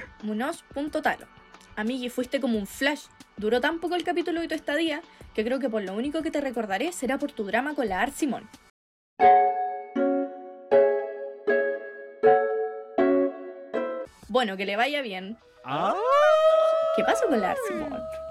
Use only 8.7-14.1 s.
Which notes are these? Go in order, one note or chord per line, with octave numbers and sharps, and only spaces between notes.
G#4 C#5 F#5 A5
C#4 F#4 C#5
G#4 C#5 E5 G#5
E4 G#4 C#5 E5
A4 C#5 F#5
C#4 F#4 C#5 E5
E4 C5 E5